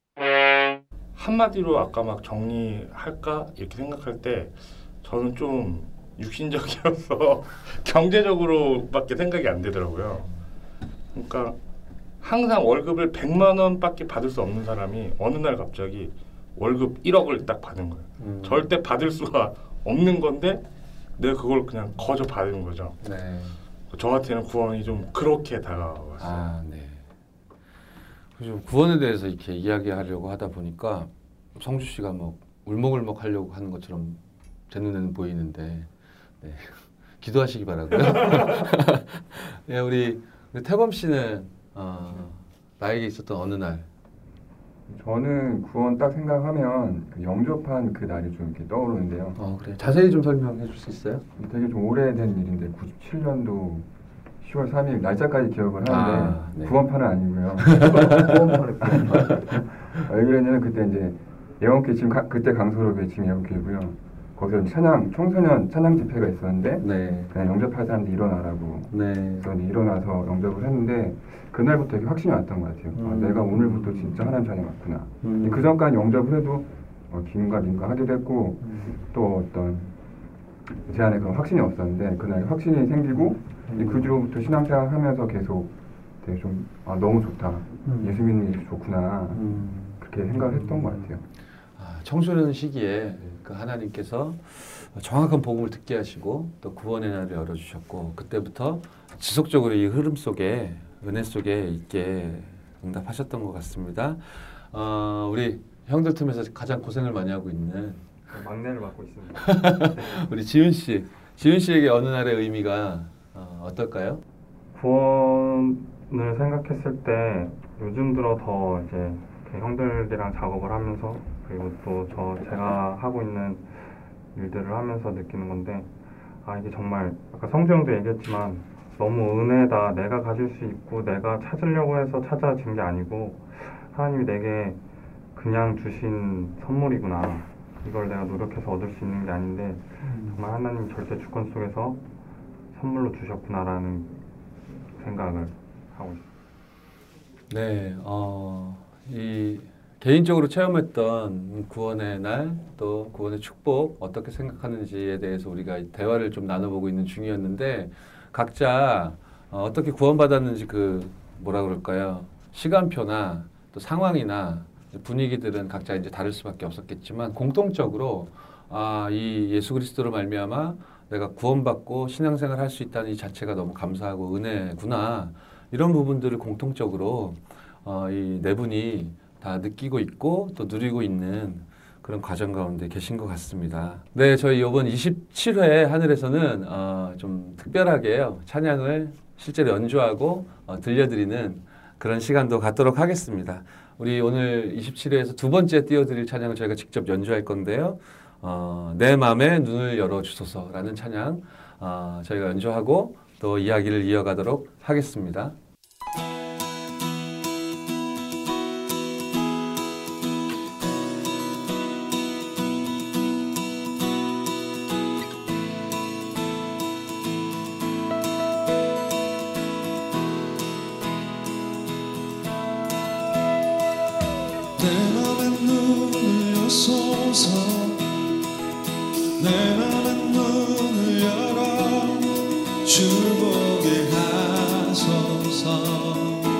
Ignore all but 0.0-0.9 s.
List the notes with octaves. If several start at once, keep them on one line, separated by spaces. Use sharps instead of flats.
C#3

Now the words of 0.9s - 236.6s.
한마디로 아까 막 정리할까 이렇게 생각할 때 저는 좀 육신적이어서 경제적으로밖에 생각이 안 되더라고요. 그러니까 항상 월급을 100만 원밖에 받을 수 없는 사람이 어느 날 갑자기 월급 1억을 딱 받은 거예요. 음. 절대 받을 수가 없는 건데 내가 그걸 그냥 거저 받은 거죠. 네. 저한테는 구원이 좀 그렇게 다가왔어요. 아, 네. 구원에 대해서 이렇게 이야기하려고 하다 보니까 성주 씨가 뭐 울먹울먹 하려고 하는 것처럼 제 눈에는 보이는데 네. 기도하시기 바라고요. 네, 우리 우리 태범 씨는 어, 나에게 있었던 어느 날 저는 구원 딱 생각하면 그 영접한 그 날이 좀 이렇게 떠오르는데요. 어, 그래. 자세히 좀 설명해 줄 수 있어요? 되게 좀 오래된 일인데 97년도 10월 3일 날짜까지 기억을 하는데 아, 네. 구원판은 아니고요. 구원판을 왜 그랬냐면 그때 이제 예원교 지금 가- 그때 강서로에 지금 예원교고요. 거기서 찬양 청소년 찬양 집회가 있었는데 네. 그냥 영접할 사람들 일어나라고 네. 그래서 일어나서 영접을 했는데 그날부터 이렇게 확신이 왔던 것 같아요. 아, 음. 내가 오늘부터 진짜 하나님 자녀 맞구나. 음. 그 전까지 영접을 해도 어, 김과 민과 하기도 했고 음. 또 어떤 제 안에 그런 확신이 없었는데 그날 확신이 생기고 이제 그 뒤로부터 신앙생활 하면서 계속 되게 좀 아, 너무 좋다. 음. 예수 믿는 게 좋구나. 음. 그렇게 생각을 했던 것 같아요. 아, 청소년 시기에 그 하나님께서 정확한 복음을 듣게 하시고 또 구원의 날을 열어주셨고 그때부터 지속적으로 이 흐름 속에 은혜 속에 있게 응답하셨던 것 같습니다. 어, 우리 형들 틈에서 가장 고생을 많이 하고 있는 막내를 맡고 있습니다. 우리 지훈 씨, 지훈 씨에게 어느 날의 의미가 어, 어떨까요? 구원을 생각했을 때 요즘 들어 더 이제 그 형들이랑 작업을 하면서 그리고 또 저 제가 하고 있는 일들을 하면서 느끼는 건데 아 이게 정말 아까 성주 형도 얘기했지만 너무 은혜다. 내가 가질 수 있고 내가 찾으려고 해서 찾아진 게 아니고 하나님이 내게 그냥 주신 선물이구나. 이걸 내가 노력해서 얻을 수 있는 게 아닌데 정말 하나님 절대 주권 속에서 선물로 주셨구나라는 생각을 하고 있습니다. 네, 어, 이 개인적으로 체험했던 구원의 날, 또 구원의 축복 어떻게 생각하는지에 대해서 우리가 대화를 좀 나눠보고 있는 중이었는데 각자 어, 어떻게 구원받았는지 그 뭐라 그럴까요? 시간표나 또 상황이나 분위기들은 각자 이제 다를 수밖에 없었겠지만 공통적으로 아, 이 예수 그리스도로 말미암아 내가 구원받고 신앙생활 할 수 있다는 이 자체가 너무 감사하고 은혜구나 이런 부분들을 공통적으로 어, 이 네 분이 다 느끼고 있고 또 누리고 있는 그런 과정 가운데 계신 것 같습니다. 네, 저희 이번 27회 하늘에서는 어, 좀 특별하게요 찬양을 실제로 연주하고 어, 들려드리는 그런 시간도 갖도록 하겠습니다. 우리 오늘 27회에서 두 번째 띄워드릴 찬양을 저희가 직접 연주할 건데요. 어, 내 마음의 눈을 열어주소서라는 찬양 어, 저희가 연주하고 또 이야기를 이어가도록 하겠습니다. 여소서 내 맘의 눈을 열어 주 보게 하소서.